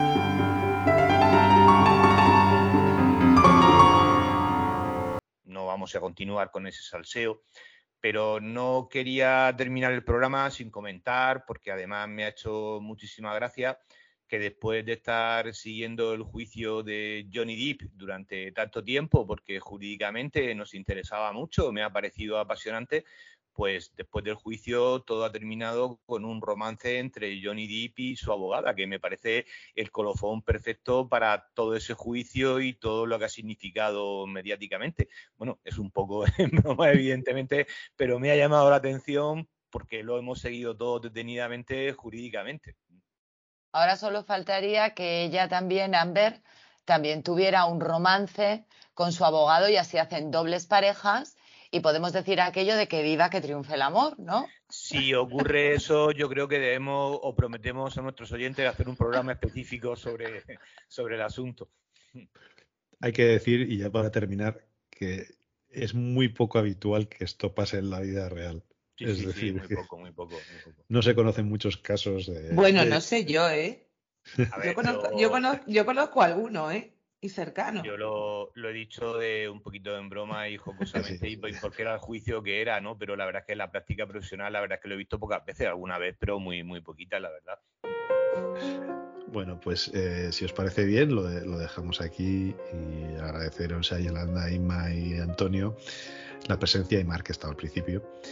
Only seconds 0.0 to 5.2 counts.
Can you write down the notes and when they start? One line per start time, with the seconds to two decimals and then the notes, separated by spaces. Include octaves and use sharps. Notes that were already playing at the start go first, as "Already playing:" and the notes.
Already playing: D3 G5
0.15 G2
0.39 G2
0.62 G3
0.86 D3 E5
0.98 F5
1.09 G2 G5
1.21 A5
1.33 G2 A#5
1.50 A#5
1.56 G3
1.68 C#6
1.80 D3
1.86 A5
2.03 G2 C#6
2.11 A#5
2.18 A5
2.25 G2 A#5
2.51 G3
2.74 D3
2.97 F2
3.21 F2
3.37 D6
3.44 F3 C#6
3.62 A#5
3.68 D3
3.79 C#6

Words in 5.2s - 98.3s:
no vamos a continuar con ese salseo, pero no quería terminar el programa sin comentar, porque además me ha hecho muchísima gracia que después de estar siguiendo el juicio de Johnny Depp durante tanto tiempo, porque jurídicamente nos interesaba mucho, me ha parecido apasionante, pues después del juicio todo ha terminado con un romance entre Johnny Depp y su abogada, que me parece el colofón perfecto para todo ese juicio y todo lo que ha significado mediáticamente. Bueno, es un poco en evidentemente, pero me ha llamado la atención porque lo hemos seguido todo detenidamente jurídicamente. Ahora solo faltaría que ella también, Amber, también tuviera un romance con su abogado y así hacen dobles parejas y podemos decir aquello de que viva que triunfe el amor, ¿no? Si ocurre eso, yo creo que debemos o prometemos a nuestros oyentes hacer un programa específico sobre, sobre el asunto. Hay que decir, y ya para terminar, que es muy poco habitual que esto pase en la vida real. Es decir, muy, poco, muy, poco, no se conocen muchos casos de. Bueno, no sé yo, ¿eh? yo, conozco, yo, conozco, yo conozco alguno, ¿eh? y cercano. Yo lo, he dicho de un poquito en broma y jocosamente, y porque era el juicio que era, ¿no? Pero la verdad es que la práctica profesional, la verdad es que lo he visto pocas veces, alguna vez, pero muy, muy poquita, la verdad. Bueno, pues eh, si os parece bien, lo, lo, dejamos aquí y agradeceros a Yolanda, Inma y Antonio la presencia y Mar, que estaba al principio,